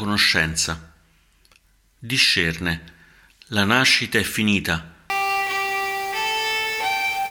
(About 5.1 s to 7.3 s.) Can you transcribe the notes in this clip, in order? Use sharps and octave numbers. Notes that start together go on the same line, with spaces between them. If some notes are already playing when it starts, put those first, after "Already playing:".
Already playing: G4
G4
A4
G5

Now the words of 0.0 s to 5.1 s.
conoscenza discerne. La nascita è finita,